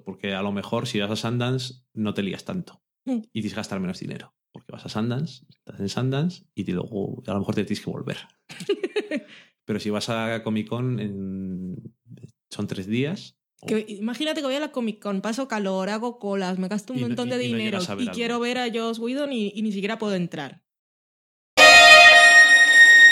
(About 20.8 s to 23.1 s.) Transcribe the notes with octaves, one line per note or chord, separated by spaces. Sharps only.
D#5 F5
A#6
A#6